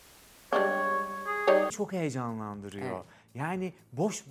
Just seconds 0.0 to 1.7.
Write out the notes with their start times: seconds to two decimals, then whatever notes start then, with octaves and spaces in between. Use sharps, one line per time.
0.53 G3 G#3 D4 C#5
1.27 G#4
1.47 G3 D#4 C#5